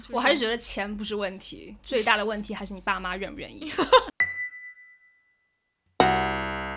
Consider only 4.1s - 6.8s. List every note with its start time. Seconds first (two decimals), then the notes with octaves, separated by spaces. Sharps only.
4.20 B6
6.00 C2 F#4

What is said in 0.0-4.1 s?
我还是觉得钱不是问题，最大的问题还是你爸妈愿不愿意，